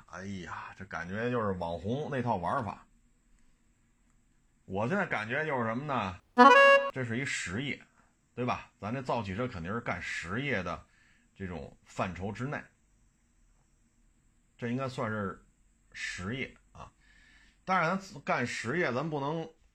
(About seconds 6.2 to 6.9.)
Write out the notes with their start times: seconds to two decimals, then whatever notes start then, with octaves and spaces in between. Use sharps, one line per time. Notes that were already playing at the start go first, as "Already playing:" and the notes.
6.38 B3
6.44 C#4
6.49 B4
6.55 C#5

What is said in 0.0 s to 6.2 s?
哎呀，这感觉就是网红那套玩法。我现在感觉就是什么呢？